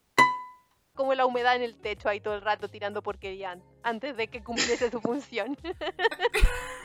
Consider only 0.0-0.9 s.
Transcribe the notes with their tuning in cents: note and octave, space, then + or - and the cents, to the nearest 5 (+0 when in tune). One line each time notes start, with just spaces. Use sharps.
B5 +20